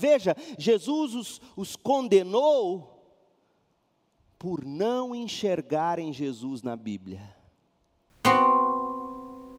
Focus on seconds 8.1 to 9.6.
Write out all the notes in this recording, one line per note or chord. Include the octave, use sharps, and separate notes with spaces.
B3 C4 F#4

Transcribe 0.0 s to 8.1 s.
Veja, Jesus os, os condenou por não enxergarem Jesus na Bíblia